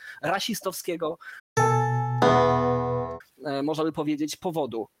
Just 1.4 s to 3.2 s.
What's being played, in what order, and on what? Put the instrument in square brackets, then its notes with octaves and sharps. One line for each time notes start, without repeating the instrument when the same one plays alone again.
[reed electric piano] B2 G#5 [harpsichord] A4
[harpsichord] E2 [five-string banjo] B3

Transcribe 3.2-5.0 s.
e, można by powiedzieć, powodu.